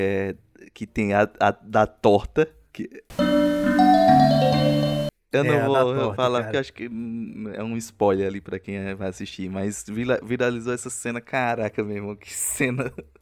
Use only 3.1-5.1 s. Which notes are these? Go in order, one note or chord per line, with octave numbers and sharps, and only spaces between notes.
F#3 B3 D4 D5
G3 B3 D4
F#5
E5
D3 A3 C4 F#5
E5
D5
C5
D3 A3 D4 D5
D5